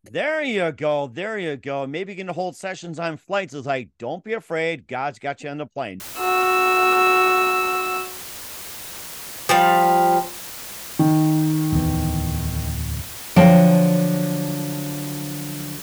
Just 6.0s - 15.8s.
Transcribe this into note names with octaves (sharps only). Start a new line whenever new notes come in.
F#4 E6
F3 G3 F5
D#3
D1 E2
D3 F3 F#3 G5 A5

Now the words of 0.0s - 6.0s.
There you go. There you go. Maybe you can hold sessions on flights. It's like, don't be afraid. God's got you on the plane.